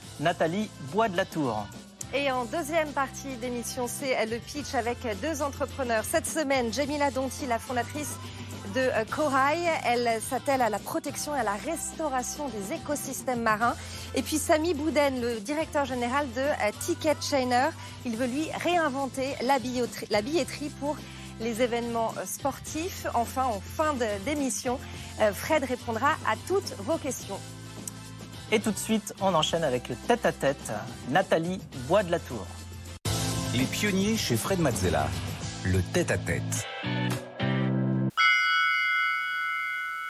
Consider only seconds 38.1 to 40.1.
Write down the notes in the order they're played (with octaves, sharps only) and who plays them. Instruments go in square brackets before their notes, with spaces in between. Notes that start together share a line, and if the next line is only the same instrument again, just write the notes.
[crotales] E6 F#6 C7 C#7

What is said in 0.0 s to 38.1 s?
Nathalie Bois de la Tour. Et en deuxième partie d'émission, c'est le pitch avec deux entrepreneurs. Cette semaine, Jamila Donti, la fondatrice de euh, Corail. Elle s'attelle à la protection et à la restauration des écosystèmes marins. Et puis Samy Bouden, le directeur général de euh, Ticket Chainer. Il veut lui réinventer la billetterie, la billetterie pour les événements euh, sportifs. Enfin, en fin d'émission, Fred répondra à toutes vos questions. Et tout de suite, on enchaîne avec le tête-à-tête. Nathalie Bois de la Tour. Les pionniers chez Fred Mazzella. Le tête-à-tête. tête à tête